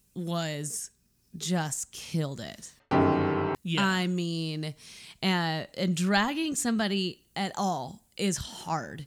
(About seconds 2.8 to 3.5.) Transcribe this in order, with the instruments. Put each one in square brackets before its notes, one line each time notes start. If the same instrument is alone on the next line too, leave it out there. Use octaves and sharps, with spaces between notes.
[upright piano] G1 F#2 D#3 G4